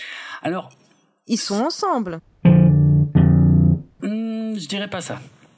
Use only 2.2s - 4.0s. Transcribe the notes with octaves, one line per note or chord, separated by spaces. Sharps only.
F2 D3 F3
F2 D3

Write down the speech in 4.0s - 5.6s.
Hmm, je dirais pas ça.